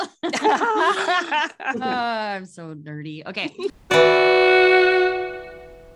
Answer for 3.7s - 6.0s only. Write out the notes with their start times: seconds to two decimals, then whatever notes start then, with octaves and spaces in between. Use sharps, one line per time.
3.91 E3 F#4 D5